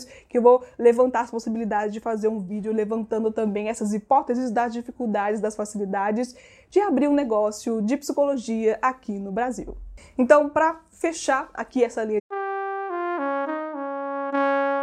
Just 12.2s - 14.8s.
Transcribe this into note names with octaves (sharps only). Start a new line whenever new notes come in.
G4
F4
C#4
D#4
C#4
C#4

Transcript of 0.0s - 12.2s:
que eu vou levantar as possibilidades de fazer um vídeo levantando também essas hipóteses das dificuldades, das facilidades de abrir um negócio de psicologia aqui no Brasil. Então, para fechar aqui essa linha